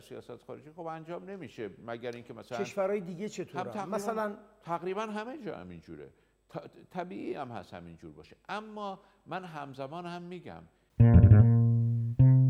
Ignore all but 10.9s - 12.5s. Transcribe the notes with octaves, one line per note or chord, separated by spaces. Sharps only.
A#2
F2
G2
G#2
A#2
C3